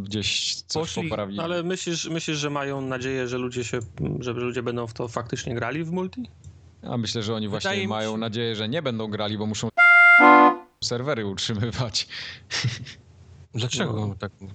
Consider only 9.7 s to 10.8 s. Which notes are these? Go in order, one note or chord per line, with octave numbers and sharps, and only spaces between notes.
F5
B3 D4 F4